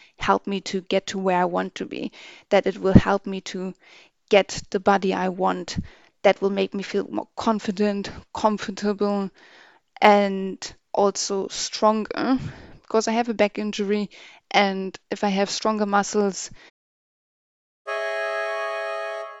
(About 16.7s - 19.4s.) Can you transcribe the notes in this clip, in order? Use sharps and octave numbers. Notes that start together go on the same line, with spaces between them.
G#4 C#5 D#5 E5